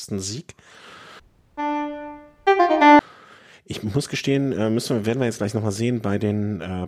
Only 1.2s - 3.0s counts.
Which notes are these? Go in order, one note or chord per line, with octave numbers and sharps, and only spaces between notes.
D4
G4
F4
D#4
D4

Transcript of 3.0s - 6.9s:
ich muss gestehen, äh, müssen wir, werden wir jetzt gleich nochmal sehen bei den, äh,